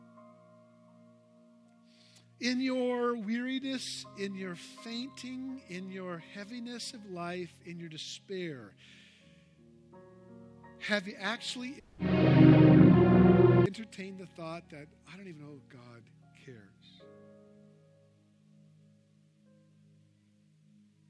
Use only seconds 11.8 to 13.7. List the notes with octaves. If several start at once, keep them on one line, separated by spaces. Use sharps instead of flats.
F2 C3 D#3 F#3 D#4
E2 B2 F#3 F4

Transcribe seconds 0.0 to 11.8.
In your weariness, in your fainting, in your heaviness of life, in your despair, have you actually